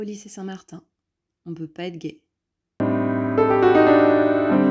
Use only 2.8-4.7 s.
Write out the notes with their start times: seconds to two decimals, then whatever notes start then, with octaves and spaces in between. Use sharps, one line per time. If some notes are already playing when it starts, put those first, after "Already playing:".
Already playing: A2 G3 C4 D4 D#4
3.38 A4
3.50 G4
3.62 F#4
3.75 D#4
3.87 D4
4.49 D3 G3 C4